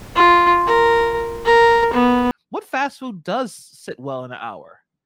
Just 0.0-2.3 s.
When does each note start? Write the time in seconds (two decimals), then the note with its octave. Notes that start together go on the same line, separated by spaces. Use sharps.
0.16 F4
0.67 A#4
1.46 A#4
1.93 B3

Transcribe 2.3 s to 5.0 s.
what fast food does sit well in an hour.